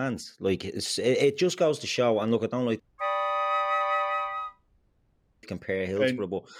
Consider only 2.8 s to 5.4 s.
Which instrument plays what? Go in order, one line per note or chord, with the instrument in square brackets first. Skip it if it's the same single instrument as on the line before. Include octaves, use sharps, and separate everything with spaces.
[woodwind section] D5 G5 B5 C#6 D#6